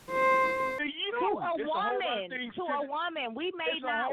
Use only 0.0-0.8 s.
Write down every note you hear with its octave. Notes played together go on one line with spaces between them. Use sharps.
C5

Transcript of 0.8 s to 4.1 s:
you, to a It's whole lot of woman, things to a woman, we may it's a not